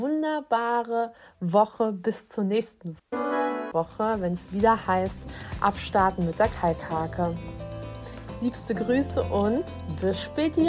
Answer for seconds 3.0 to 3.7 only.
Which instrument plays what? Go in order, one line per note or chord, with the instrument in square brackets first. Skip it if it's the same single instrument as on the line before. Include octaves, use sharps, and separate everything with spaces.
[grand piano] B3 D4 [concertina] C#4
[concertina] F#4 B4 E5 G#5
A3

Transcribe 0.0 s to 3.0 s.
wunderbare Woche bis zur nächsten